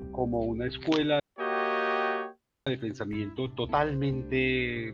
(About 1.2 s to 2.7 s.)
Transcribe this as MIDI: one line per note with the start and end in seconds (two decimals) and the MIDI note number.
1.39 2.27 58
1.39 2.27 66
1.39 2.27 67
1.39 2.27 73
1.39 2.27 75
1.39 2.27 79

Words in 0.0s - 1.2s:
como una escuela